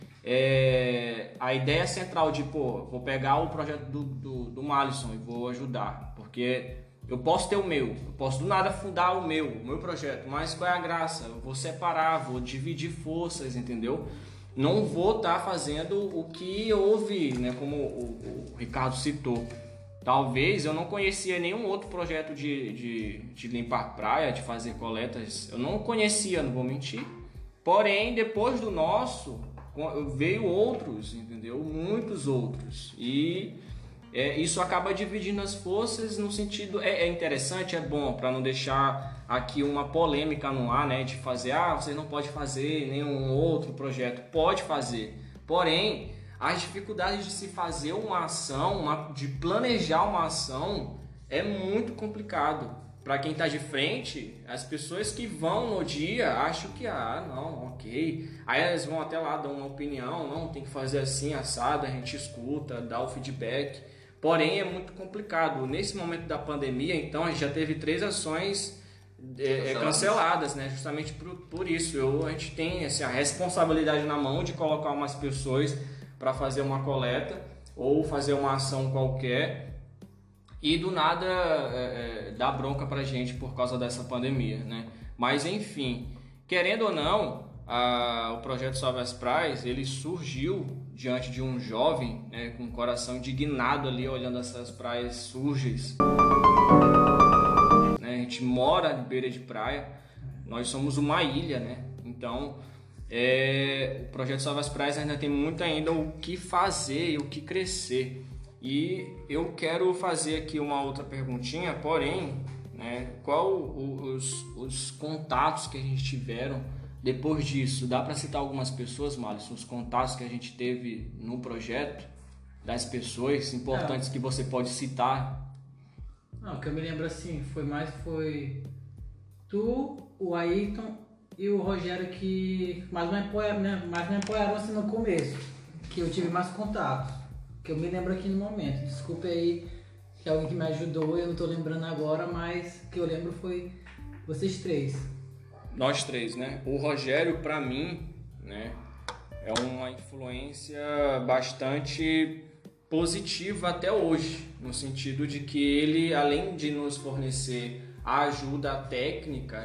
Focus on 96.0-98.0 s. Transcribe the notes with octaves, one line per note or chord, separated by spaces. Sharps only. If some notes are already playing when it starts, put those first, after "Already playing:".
Already playing: C#3 F#3 A3 D4 D6
D6
C#6
C6
B5
D3 F#3 B3 D4 C#6
D#6
D#6
D#6
D6
D#6
D#6
D6
D#3 G3 A#3 D6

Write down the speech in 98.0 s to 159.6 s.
Né? A gente mora de beira de praia, nós somos uma ilha, né? Então é, o projeto Salve as Praias ainda tem muito ainda o que fazer e o que crescer. E eu quero fazer aqui uma outra perguntinha, porém, né, qual os, os contatos que a gente tiveram depois disso? Dá para citar algumas pessoas, Malisson, os contatos que a gente teve no projeto, das pessoas importantes é. que você pode citar? Não, que eu me lembro assim, foi mais foi tu, o Ayrton e o Rogério que mais me apoiaram, né, mais me apoiaram assim no começo, que eu tive mais contatos, que eu me lembro aqui no momento. Desculpe aí que alguém que me ajudou, eu não estou lembrando agora, mas que eu lembro foi vocês três. Nós três, né? O Rogério, para mim, né, é uma influência bastante positiva até hoje, no sentido de que ele, além de nos fornecer a ajuda técnica,